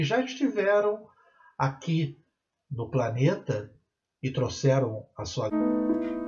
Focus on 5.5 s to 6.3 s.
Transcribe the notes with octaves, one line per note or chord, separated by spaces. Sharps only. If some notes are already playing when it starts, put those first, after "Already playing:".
Already playing: A3 D#4
B3
E4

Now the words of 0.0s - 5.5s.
já estiveram aqui no planeta e trouxeram a sua